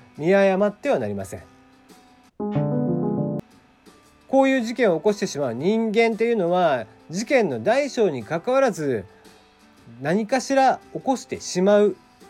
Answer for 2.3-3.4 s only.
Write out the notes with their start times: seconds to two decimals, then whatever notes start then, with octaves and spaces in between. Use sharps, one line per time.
2.40 G#3
2.55 D3
2.71 B3
2.87 F3
3.03 G#3
3.18 D3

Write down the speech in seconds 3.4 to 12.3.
こういう事件を起こしてしまう人間というのは事件の大小にかかわらず何かしら起こしてしまう